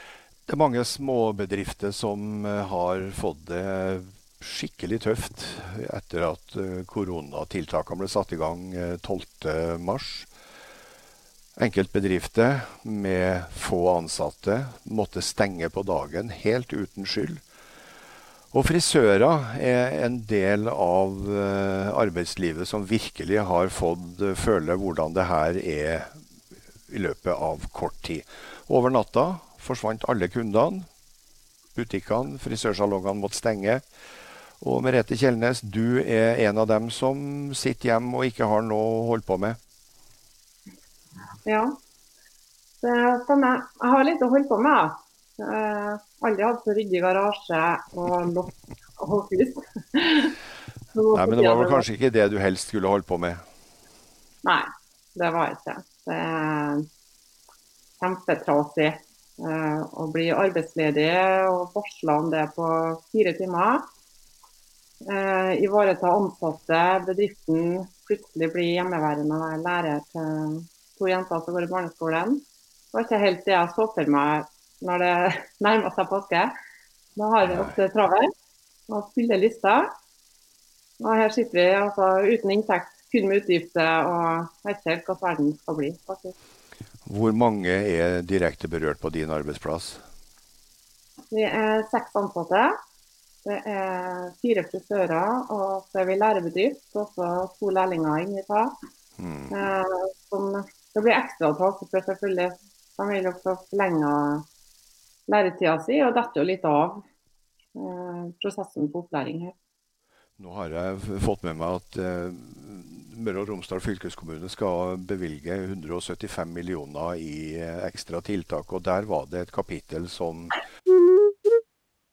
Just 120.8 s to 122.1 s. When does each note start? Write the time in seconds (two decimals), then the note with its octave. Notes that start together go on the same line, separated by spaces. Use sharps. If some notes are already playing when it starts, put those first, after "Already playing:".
120.86 F#4
120.98 F4
121.07 F#4
121.17 G#4
121.45 G#4
121.50 A#4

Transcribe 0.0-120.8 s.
Det er mange småbedrifter som har fått det skikkelig tøft etter at koronatiltakene ble satt i gang 12.3. Enkeltbedrifter med få ansatte måtte stenge på dagen helt uten skyld. Og frisører er en del av uh, arbeidslivet som virkelig har fått føle hvordan det her er i løpet av kort tid. Over natta forsvant alle kundene. Butikkene, frisørsalongene måtte stenge. Og Merete Kjellnes, du er en av dem som sitter hjemme og ikke har noe å holde på med. Ja, det stemmer. Jeg har litt å holde på med. Uh, aldri hatt så ryddig garasje og lokk og hus. Nei, Men det var vel kanskje ikke det du helst skulle holde på med? Nei, det var ikke. Det er kjempetrasig uh, å bli arbeidsledig og varsle om det på fire timer. Uh, ivareta ansatte, bedriften plutselig blir hjemmeværende og være lærer til to jenter som går i barneskolen. Det var ikke helt det jeg så for meg når det nærmer seg påske. Da har vi ofte travelt og fyller lista. Og her sitter vi altså uten inntekt, kun med utgifter og vet ikke helt hva verden skal bli. faktisk. Hvor mange er direkte berørt på din arbeidsplass? Vi er seks ansatte. Det er fire frisører, og så er vi lærebedrift. og så to lærlinger inni ta. Mm. Eh, det blir ekstra tak for selvfølgelig. De vil også forlenge læretida si, og detter jo litt av eh, prosessen på opplæring her. Nå har jeg fått med meg at eh, Møre og Romsdal fylkeskommune skal bevilge 175 millioner i eh, ekstra tiltak. og Der var det et kapittel som